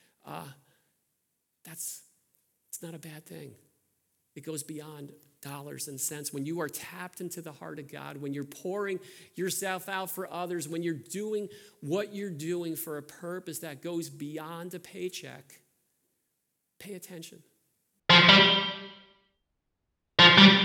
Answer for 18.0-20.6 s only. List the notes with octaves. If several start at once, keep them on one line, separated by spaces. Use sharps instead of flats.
F3
G3
F3
G3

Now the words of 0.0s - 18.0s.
Uh, that's it's not a bad thing. It goes beyond dollars and cents. When you are tapped into the heart of God, when you're pouring yourself out for others, when you're doing what you're doing for a purpose that goes beyond a paycheck, pay attention.